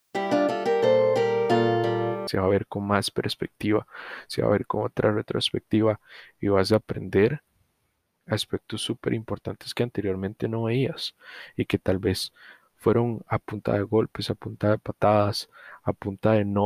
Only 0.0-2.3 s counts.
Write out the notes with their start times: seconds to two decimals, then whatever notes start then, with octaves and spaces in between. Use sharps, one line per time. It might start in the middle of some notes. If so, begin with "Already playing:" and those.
0.15 G3 E4 G4
0.31 D4 F4
0.49 G3 F4 A4
0.65 G4 A#4
0.82 A#2 A4 C5
1.16 G3 G4 A#4
1.49 A#2 F4 A4
1.84 G3